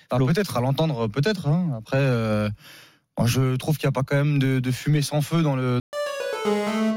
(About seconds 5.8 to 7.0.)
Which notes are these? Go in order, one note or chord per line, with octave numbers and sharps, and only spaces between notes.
D5
C#5
B4
A4
G#3 G#4
A3 A4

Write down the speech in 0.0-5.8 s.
Ah, Flo. peut-être à l'entendre, peut-être. hein. Après, euh, je trouve qu'il n'y a pas quand même de, de fumée sans feu dans le